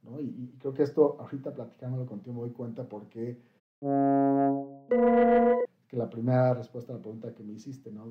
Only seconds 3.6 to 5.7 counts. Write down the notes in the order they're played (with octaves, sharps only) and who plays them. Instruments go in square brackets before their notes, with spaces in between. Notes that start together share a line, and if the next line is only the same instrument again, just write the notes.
[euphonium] C#3
[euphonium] A#3 [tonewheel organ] B4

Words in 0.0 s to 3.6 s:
¿no? Y, creo que esto, ahorita platicándolo contigo, me doy cuenta porque